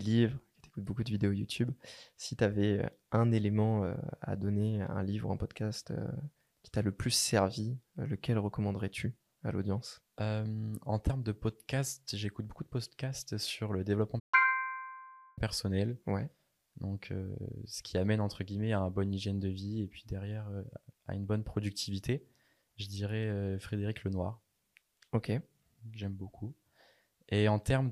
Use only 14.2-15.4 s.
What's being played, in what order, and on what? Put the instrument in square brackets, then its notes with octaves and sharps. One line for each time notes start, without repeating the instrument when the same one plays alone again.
[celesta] C6 F6 G6 C7 D7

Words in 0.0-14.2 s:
livres, tu écoutes beaucoup de vidéos YouTube. Si tu avais un élément euh, à donner, un livre, un podcast euh, qui t'a le plus servi, lequel recommanderais-tu à l'audience? En termes de podcasts, j'écoute beaucoup de podcasts sur le développement